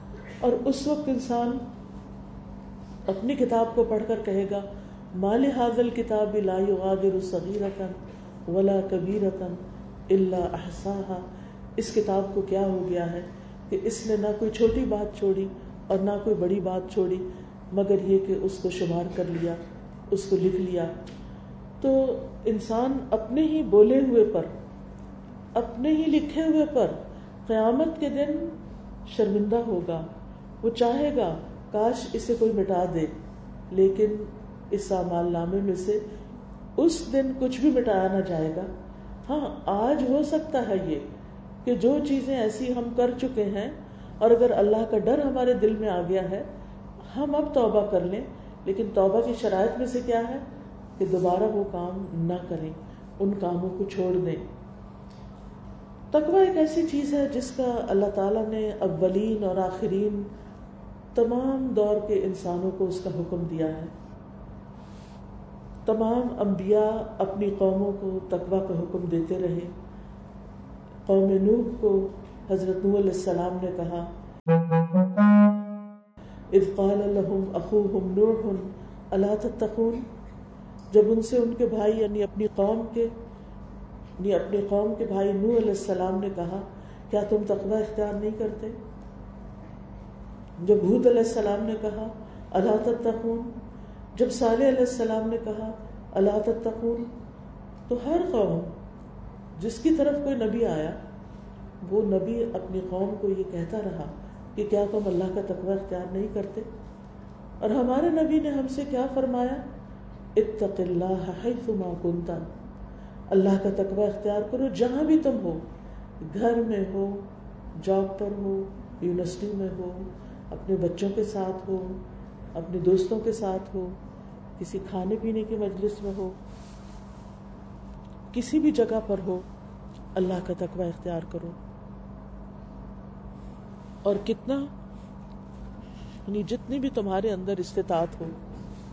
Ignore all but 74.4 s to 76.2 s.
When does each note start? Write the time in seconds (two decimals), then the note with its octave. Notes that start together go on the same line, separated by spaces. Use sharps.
74.48 E3
74.71 E3
74.94 F#3
75.17 G#3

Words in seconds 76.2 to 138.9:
اذ قال لهم اخوهم نوح، الا تتقون؟ جب ان سے ان کے بھائی یعنی اپنی قوم کے یعنی اپنی قوم کے بھائی نو علیہ السلام نے کہا، کیا تم تقوی اختیار نہیں کرتے؟ جب حود علیہ السلام نے کہا اللہ تتقون؟ جب صالح علیہ السلام نے کہا اللہ تتقون؟ تو ہر قوم، جس کی طرف کوئی نبی آیا وہ نبی اپنی قوم کو یہ کہتا رہا کہ کیا تم اللہ کا تقوی اختیار نہیں کرتے؟ اور ہمارے نبی نے ہم سے کیا فرمایا؟ اتق اللہ حیث ما کنتا اللہ کا تقوی اختیار کرو جہاں بھی تم ہو، گھر میں ہو، جاب پر ہو، یونیورسٹی میں ہو، اپنے بچوں کے ساتھ ہو، اپنے دوستوں کے ساتھ ہو، کسی کھانے پینے کی مجلس میں ہو، کسی بھی جگہ پر ہو، اللہ کا تقوی اختیار کرو۔ اور کتنا یعنی جتنی بھی تمہارے اندر استطاعت ہو،